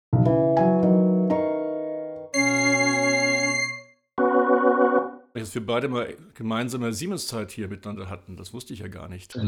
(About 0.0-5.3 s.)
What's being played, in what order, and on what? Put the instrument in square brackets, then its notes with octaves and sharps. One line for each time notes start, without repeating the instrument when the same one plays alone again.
[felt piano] B1
[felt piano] C#3 [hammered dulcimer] E3
[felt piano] F#3 G#5
[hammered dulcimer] D#3 [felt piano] F#3
[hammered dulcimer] D#3 F5 C#6 [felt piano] A#5
[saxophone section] B2 C#5 [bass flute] C#4 [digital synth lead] C7
[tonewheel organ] B3 C#4 F#4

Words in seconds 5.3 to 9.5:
nicht, dass wir beide mal gemeinsame Siemens-Zeit hier miteinander hatten. Das wusste ich ja gar nicht. Das